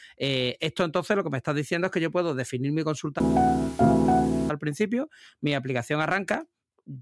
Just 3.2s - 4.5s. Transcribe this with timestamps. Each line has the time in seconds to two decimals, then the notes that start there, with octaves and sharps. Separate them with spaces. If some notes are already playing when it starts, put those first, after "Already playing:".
Already playing: D2 C3 E3
3.36 F#5
3.79 D2 C3 E3 F5
4.08 F#5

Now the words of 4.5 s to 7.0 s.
al principio, mi aplicación arranca